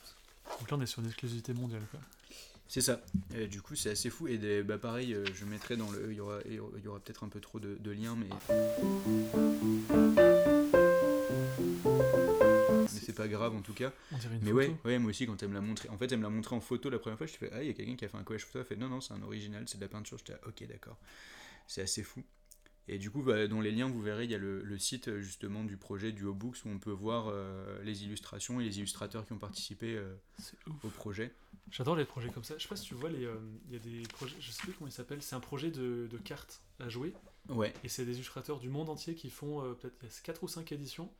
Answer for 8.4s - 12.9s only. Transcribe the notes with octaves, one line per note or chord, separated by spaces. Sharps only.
A2 D5
G3 C4
A2
A3 D4
A2
A3 D4
F3 D5
D4
F3 C5
D4
C3
F3 C4
C3 A4
C5
F3 C4 C5
A4
A2 C5
A3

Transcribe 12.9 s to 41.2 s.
mais c'est pas grave en tout cas. On dirait une Mais photo. ouais, ouais, moi aussi, quand elle me l'a montré. En fait, elle me l'a montré en photo la première fois. Je fais, ah, il y a quelqu'un qui a fait un collage photo. Elle fait, non, non, c'est un original, c'est de la peinture. J'étais, ah, ok, d'accord. C'est assez fou. Et du coup, bah, dans les liens, vous verrez, il y a le, le site euh, justement du projet du Books où on peut voir euh, les illustrations et les illustrateurs qui ont participé euh, C'est au projet. J'adore les projets comme ça. Je sais pas si tu vois, euh, il y a des projets, je sais plus comment ils s'appellent, c'est un projet de, de cartes à jouer, Ouais, et c'est des illustrateurs du monde entier qui font peut-être 4 ou 5 éditions,